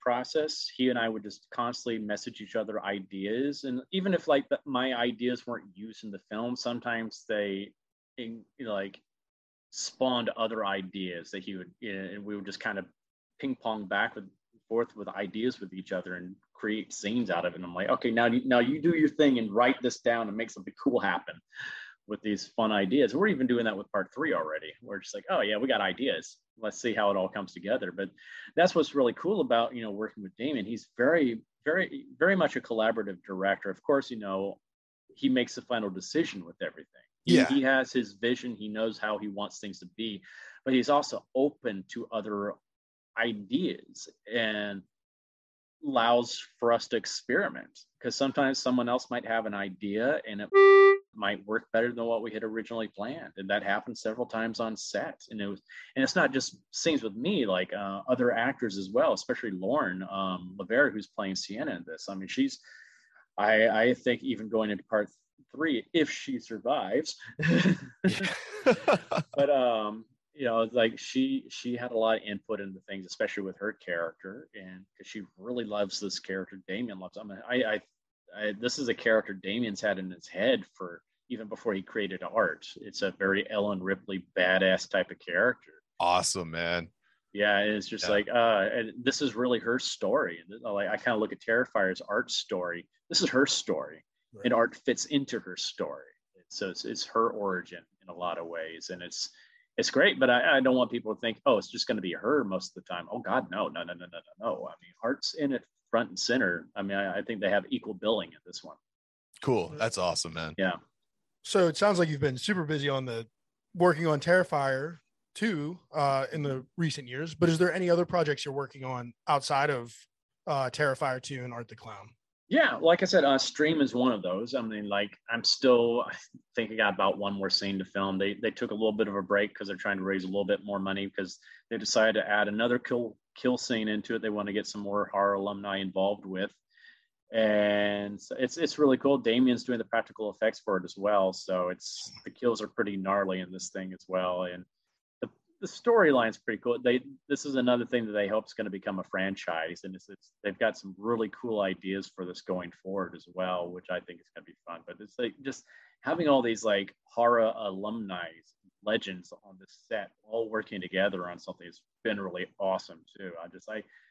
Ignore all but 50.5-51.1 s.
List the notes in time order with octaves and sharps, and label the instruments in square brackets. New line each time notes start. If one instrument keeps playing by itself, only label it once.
[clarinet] G4